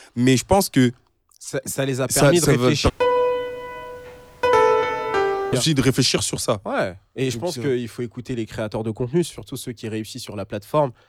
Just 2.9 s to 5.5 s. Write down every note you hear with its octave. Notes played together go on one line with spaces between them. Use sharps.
B4
B4
A4
A4
G4